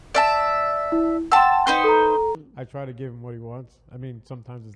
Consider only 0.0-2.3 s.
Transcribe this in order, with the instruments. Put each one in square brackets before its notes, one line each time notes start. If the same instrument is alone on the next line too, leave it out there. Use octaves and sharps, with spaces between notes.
[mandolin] D5 E5 A5
[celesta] E4
[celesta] F#5 G5 C6 [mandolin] A5 E6
[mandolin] D#4 B4 C5
[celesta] A4 A#5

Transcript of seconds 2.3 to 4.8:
I try to give him what he wants. I mean, sometimes it's.